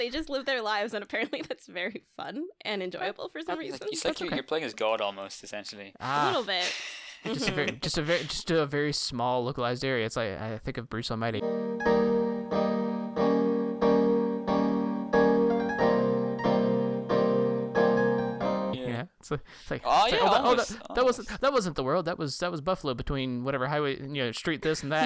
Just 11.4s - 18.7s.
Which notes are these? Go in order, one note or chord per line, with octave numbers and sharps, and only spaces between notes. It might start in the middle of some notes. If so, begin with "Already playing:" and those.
Already playing: D#3 G3 A#3 D#4
G#5
D#3 G3 A#3 D#4 A#5
D#3 G3 A#3 D#4
D#3 G3 A#3 C#4
D#3 G3 A#3 C#4 G5
D#3 G3 A#3 C#4
D#3 G3 A#3 C#4 G#5
F5
G5
G#5
C3 D#3 G3 A#3 F4 A#5
A#5
C3 D#3 G3 A#3 F4 C6
C3 D#3 G3 A#3 F4
C3 D#3 G3 A#3 F4 G#5
G#5
G5
G3 C4 D#4 F5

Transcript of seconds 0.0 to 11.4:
They just live their lives, and apparently that's very fun and enjoyable for some reason. it's like you're, okay. you're playing as God almost, essentially. a Ah. little bit. just a very, just a very, just a very small localized area. It's like I think of Bruce Almighty.